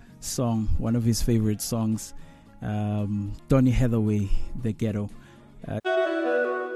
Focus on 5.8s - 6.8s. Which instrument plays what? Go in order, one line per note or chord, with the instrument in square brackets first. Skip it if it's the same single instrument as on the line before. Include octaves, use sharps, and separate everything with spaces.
[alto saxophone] F#4 [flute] E5
[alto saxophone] F#4
[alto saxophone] E4 [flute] D5
[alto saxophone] B3 [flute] B4
[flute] F#4